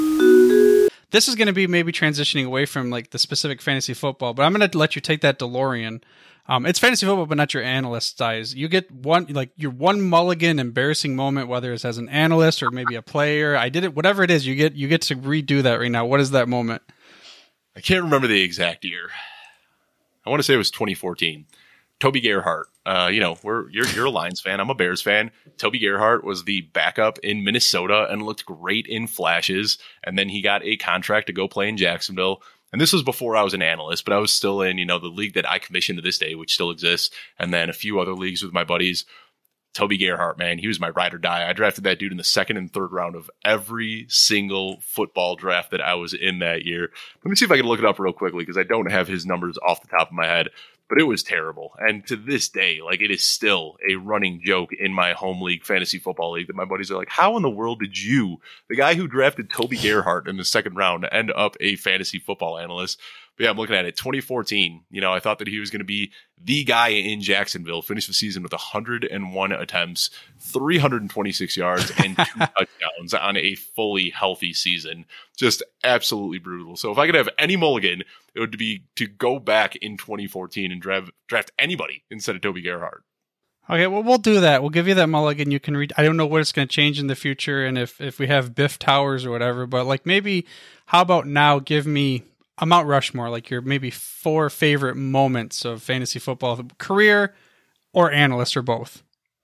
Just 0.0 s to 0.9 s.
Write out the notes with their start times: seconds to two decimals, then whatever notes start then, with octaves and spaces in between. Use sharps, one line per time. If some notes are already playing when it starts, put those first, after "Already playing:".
Already playing: D#4
0.19 B3 F#4
0.50 F#4 G#4